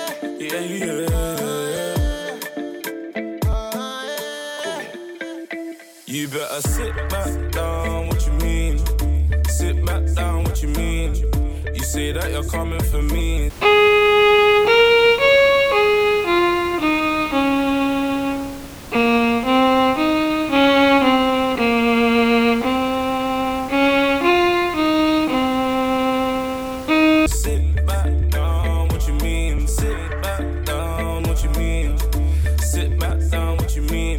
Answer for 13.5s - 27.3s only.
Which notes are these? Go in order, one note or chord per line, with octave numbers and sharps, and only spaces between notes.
G#4
A#4
C#5
G#4
F4
D#4
C#4
A#3
C4
D#4
C#4
C4
A#3
C4
C#4
F4
D#4
C4
D#4